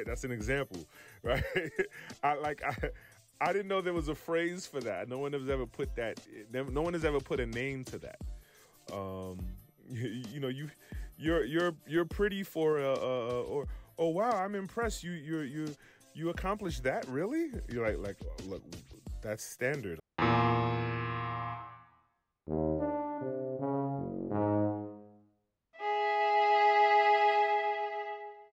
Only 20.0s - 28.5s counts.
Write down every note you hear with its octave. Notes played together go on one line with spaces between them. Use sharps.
E2 A#2
D#2
D4
C3
C#3
F#1
G#2
G#4 E5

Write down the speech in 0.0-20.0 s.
That's an example, right? I like I. I didn't know there was a phrase for that. No one has ever put that. No one has ever put a name to that. Um, you, you know, you, you're you're you're pretty for uh, uh, or oh wow, I'm impressed. You you you you accomplished that really? You're like like look, that's standard.